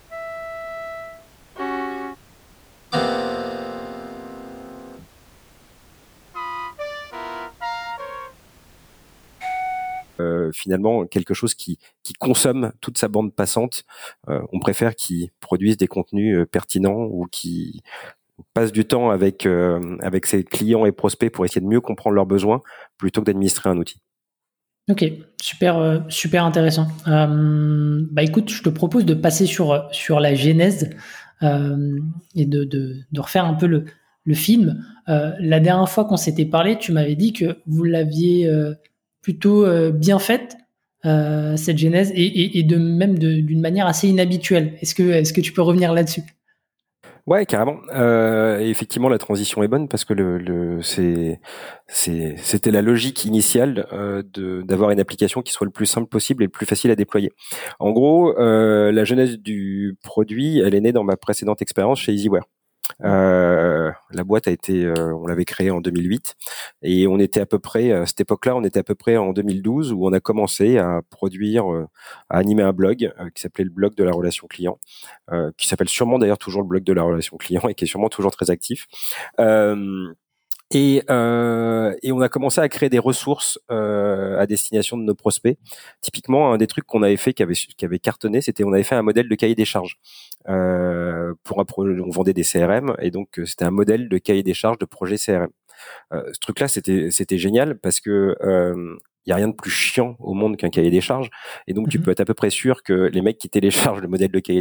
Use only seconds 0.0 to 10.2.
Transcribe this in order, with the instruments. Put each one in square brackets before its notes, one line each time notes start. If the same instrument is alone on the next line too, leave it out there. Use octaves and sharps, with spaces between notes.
[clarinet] E5
[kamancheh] C#4 F#4 [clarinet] G4
[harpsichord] F2 C3 A#3 B3 D6
[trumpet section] F4 B5 D#6
D5
B3 E4 F4 A#4
F5 A#5
A#4 C5 C#5
[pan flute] F#5